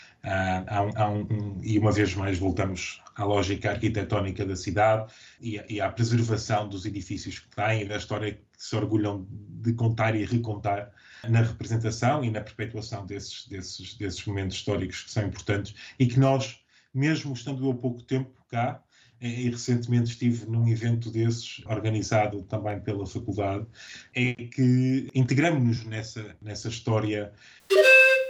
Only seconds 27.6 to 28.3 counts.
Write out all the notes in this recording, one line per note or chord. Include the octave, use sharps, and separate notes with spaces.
G4
D#5
C5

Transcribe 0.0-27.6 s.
Uh, há um, há um, e uma vez mais voltamos à lógica arquitetónica da cidade e, e à preservação dos edifícios que têm e da história que se orgulham de contar e recontar na representação e na perpetuação desses, desses, desses momentos históricos que são importantes e que nós, mesmo estando há pouco tempo cá, e recentemente estive num evento desses, organizado também pela faculdade, é que integramos-nos nessa, nessa história